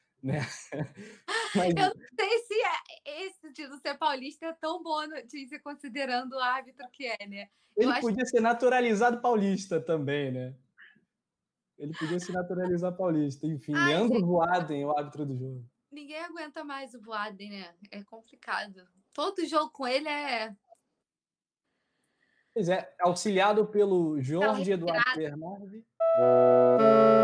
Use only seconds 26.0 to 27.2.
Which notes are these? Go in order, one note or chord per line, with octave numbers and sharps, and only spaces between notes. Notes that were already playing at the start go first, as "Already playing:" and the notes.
Already playing: E5
B2 B3
C#3 A3 C#4